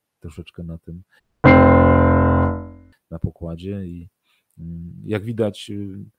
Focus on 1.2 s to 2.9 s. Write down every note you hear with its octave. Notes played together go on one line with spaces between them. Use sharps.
F1 C4 C7